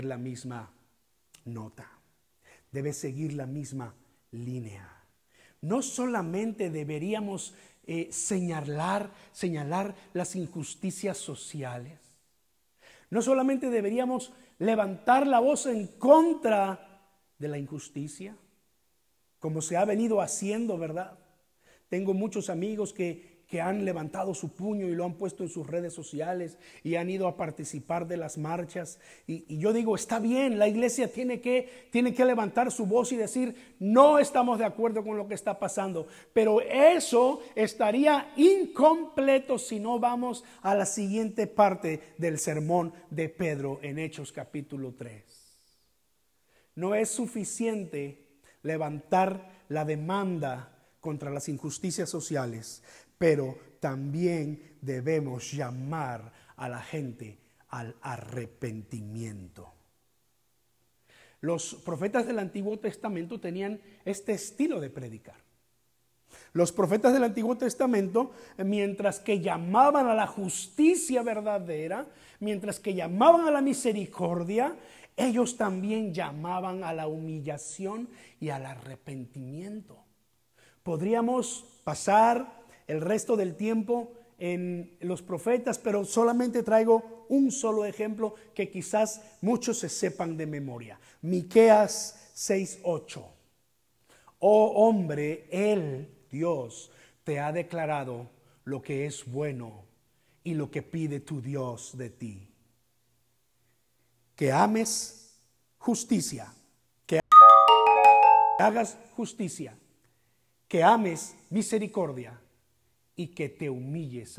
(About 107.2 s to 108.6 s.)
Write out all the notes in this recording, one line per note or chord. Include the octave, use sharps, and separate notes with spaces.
D#6
C#5 E5 G5
D6
A4 A#5
G#5
C#5 F#5
G#5
C5 A5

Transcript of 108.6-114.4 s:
hagas justicia, que ames misericordia y que te humilles